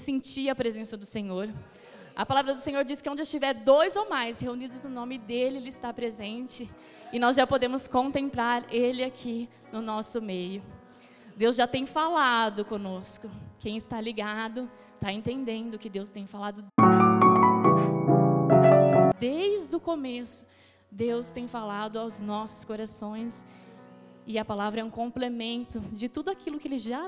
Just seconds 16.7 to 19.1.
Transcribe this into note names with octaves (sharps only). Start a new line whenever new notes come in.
A2 F#3 C#6
D6
A2 F#3 C#6
C#6
B5
C#3 E3 G3 C#6
C#3 E3 G3
C#3 F#3 E5
E5
D5
C#3 F#3 E5